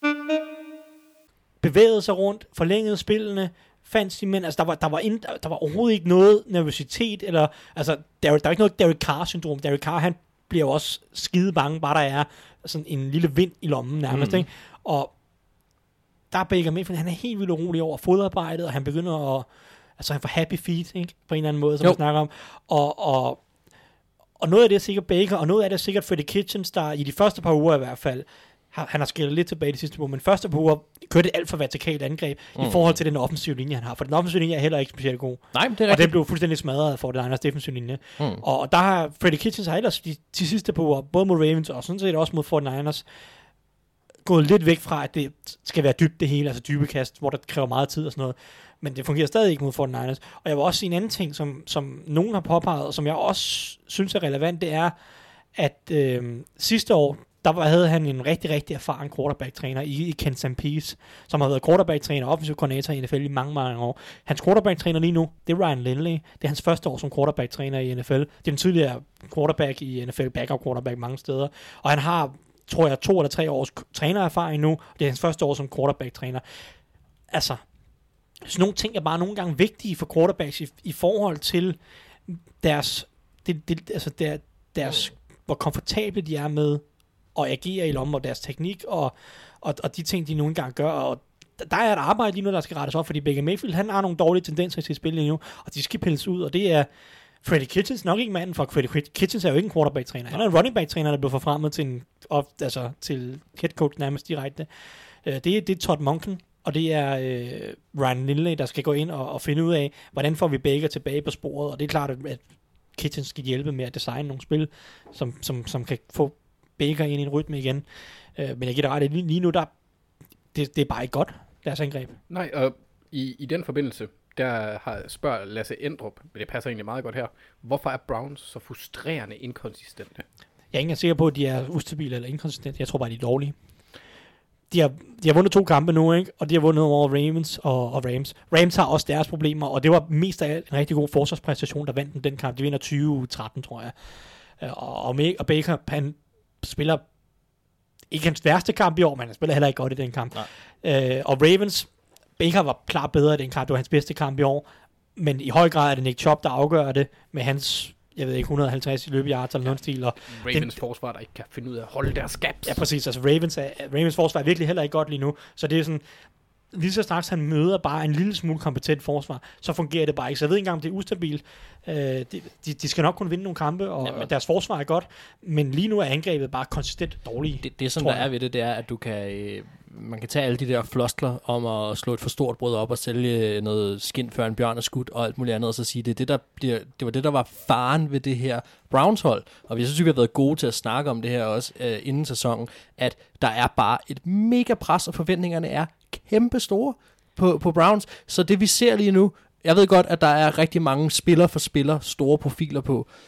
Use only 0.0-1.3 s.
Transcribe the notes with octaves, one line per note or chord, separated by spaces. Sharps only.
D4
D#4